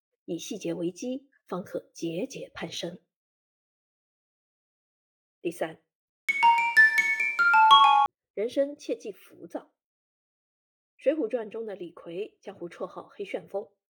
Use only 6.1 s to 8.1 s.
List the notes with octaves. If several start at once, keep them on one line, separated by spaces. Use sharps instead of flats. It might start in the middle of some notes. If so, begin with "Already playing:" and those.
C#7
A#5
D7
A6
C#7
D7
F6
A5
C#6
G#5